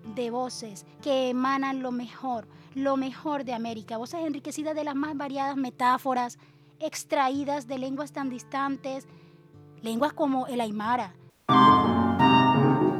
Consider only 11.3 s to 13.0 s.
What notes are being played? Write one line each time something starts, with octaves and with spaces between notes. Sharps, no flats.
G#2 C3 C6 D6
F2 G#2
F#2 A#2
G#2 C3 A#5
A#2 C#3
C3 D#3
D#3 F#3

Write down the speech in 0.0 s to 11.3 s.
de voces que emanan lo mejor, lo mejor de América, voces enriquecidas de las más variadas metáforas, extraídas de lenguas tan distantes, lenguas como el aymara,